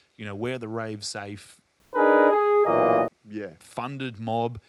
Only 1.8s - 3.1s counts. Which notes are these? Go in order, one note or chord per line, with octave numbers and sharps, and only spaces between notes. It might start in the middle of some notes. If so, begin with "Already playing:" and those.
D4 D#4 G#4 A#4 B4
G#4
B1 A#2 E3 A#3 D#5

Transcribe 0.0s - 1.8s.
you know, where the rave safe